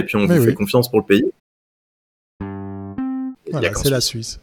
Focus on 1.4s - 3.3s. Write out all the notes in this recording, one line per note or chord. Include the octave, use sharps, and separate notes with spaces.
G2
C4